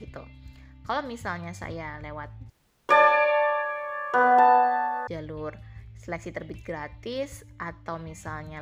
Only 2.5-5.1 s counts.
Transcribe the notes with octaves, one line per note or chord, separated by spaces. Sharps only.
C#5 D5 A5
B3
A5